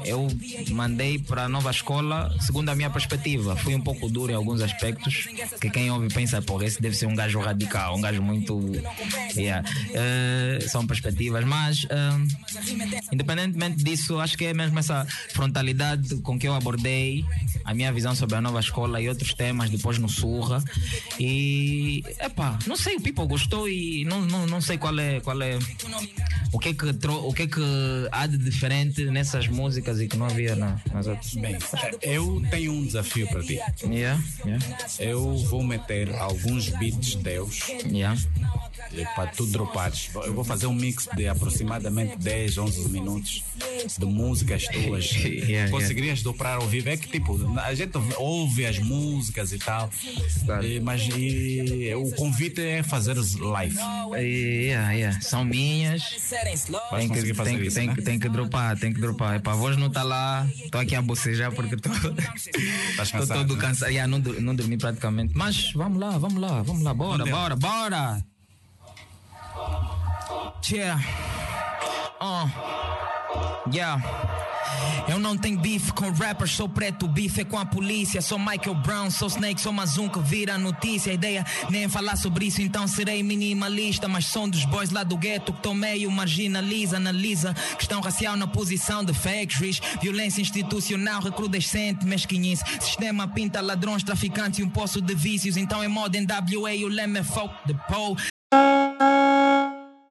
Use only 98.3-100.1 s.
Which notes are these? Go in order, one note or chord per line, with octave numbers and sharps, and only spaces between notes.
C#4
C#4